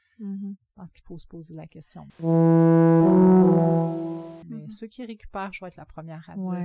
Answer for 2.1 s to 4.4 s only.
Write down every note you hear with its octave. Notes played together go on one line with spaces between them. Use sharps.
E3
F#3
E3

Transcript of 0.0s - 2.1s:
Mhm. Je pense qu'il faut se poser la question.